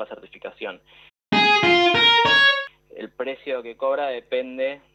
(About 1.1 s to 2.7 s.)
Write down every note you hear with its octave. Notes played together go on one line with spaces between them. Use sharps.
G#4
F4
A#4
C#5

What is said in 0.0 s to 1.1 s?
la certificación.